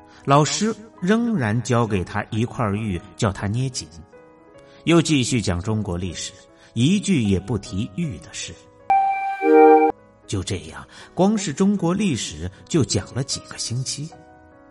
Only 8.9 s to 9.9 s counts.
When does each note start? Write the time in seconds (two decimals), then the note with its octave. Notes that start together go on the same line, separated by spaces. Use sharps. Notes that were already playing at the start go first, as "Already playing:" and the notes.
Already playing: G5
9.42 D#4 G4 A#4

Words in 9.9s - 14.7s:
就这样，光是中国历史就讲了几个星期。